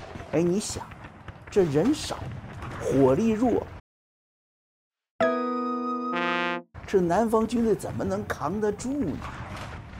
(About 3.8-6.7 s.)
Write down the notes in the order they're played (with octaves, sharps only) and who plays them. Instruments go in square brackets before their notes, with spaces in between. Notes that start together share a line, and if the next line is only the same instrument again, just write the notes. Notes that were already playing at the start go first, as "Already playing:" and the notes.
[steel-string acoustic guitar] B3 E4 A#4 [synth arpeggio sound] E5 G#6 [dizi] D#6
[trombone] F3